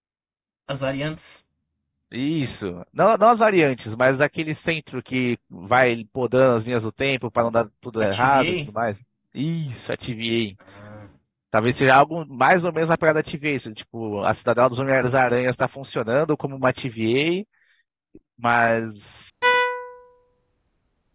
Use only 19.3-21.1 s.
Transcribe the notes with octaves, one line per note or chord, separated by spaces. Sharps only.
B4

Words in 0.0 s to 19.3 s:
As variantes. Isso. Não, não as variantes, mas aquele centro que vai podando as linhas do tempo para não dar tudo A errado e tudo mais. Isso, a TVA. Ah, Talvez seja algo mais ou menos na pegada da TVA. isso, Tipo, a Cidadela dos Homens-Aranhas está funcionando como uma TVA, mas